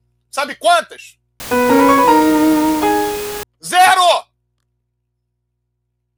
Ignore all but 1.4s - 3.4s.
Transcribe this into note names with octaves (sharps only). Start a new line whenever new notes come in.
B3 B4
C#4 A#4 A#5
B4 B5
C#5 C#6
B4 B5
D#4 A#4 A#5
G#4 G#5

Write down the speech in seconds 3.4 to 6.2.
Zero!